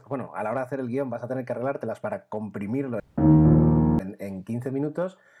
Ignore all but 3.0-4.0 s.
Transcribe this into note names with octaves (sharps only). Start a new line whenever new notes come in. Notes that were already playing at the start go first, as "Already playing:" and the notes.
D#2 D#3
A#1 A#2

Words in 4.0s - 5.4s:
en, en 15 minutos